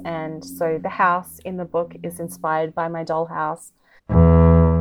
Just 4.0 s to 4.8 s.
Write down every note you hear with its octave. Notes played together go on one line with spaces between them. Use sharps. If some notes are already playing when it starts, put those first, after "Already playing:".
E2